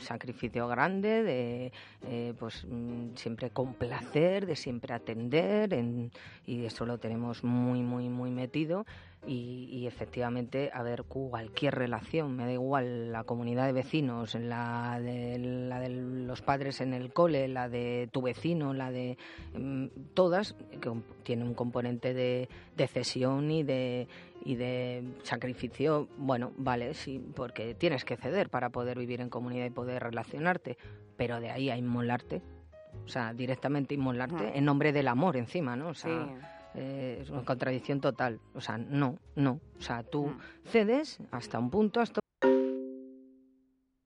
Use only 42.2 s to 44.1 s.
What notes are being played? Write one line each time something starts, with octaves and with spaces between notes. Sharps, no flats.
C4 G4 C5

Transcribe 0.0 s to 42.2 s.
sacrificio grande, de eh, pues mm, siempre complacer, de siempre atender, y eso lo tenemos muy, muy, muy metido y, efectivamente, a ver, cualquier relación, me da igual la comunidad de vecinos, la de, la de los padres en el cole, la de tu vecino, la de mm, todas, que tiene un componente de, de cesión y de, y de sacrificio, bueno, vale, sí, porque tienes que ceder para poder vivir en comunidad y poder relacionarte, pero de ahí a inmolarte, o sea, directamente inmolarte en nombre del amor encima, ¿no? O sea, eh, es una contradicción total. O sea, no, no. O sea, tú mm. cedes hasta un punto, hasta